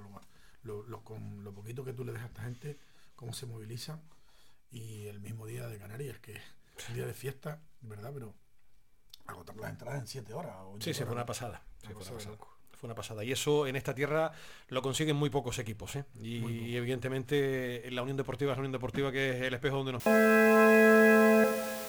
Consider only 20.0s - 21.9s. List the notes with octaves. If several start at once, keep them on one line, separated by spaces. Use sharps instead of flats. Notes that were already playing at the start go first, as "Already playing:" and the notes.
A3 C5 E5 G#5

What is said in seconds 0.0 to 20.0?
Lo, más- lo- lo- con lo poquito que tú le dejas a esta gente, cómo se movilizan. Y el mismo día de Canarias, que es un día de fiesta, ¿verdad? Pero agotar las entradas en siete horas. o ocho Sí, sí, fue horas. una pasada. Sí, Una fue, una pasada. Fue una pasada. Y eso en esta tierra lo consiguen muy pocos equipos. ¿eh? Y, evidentemente la Unión Deportiva es la Unión Deportiva que es el espejo donde nos